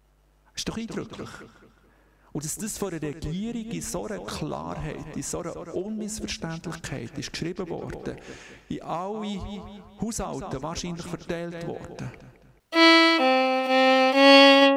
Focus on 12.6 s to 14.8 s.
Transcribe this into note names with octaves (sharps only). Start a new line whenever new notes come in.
E4
C4
C4
C#4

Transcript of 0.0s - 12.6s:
Ist doch eindrücklich. Und dass das von der Regierung in so einer Klarheit, in so einer Unmissverständlichkeit ist geschrieben worden, in alle Haushalte wahrscheinlich verteilt worden,